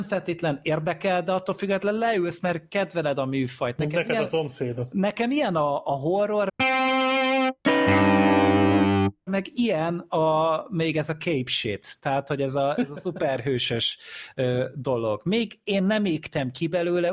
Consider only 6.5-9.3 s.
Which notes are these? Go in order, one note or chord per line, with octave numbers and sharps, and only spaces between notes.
C4
C#4 D#4 B4
G2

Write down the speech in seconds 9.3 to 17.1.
meg ilyen a, még ez a cape shit, tehát, hogy ez a, ez a szuperhősös dolog. Még én nem égtem ki belőle,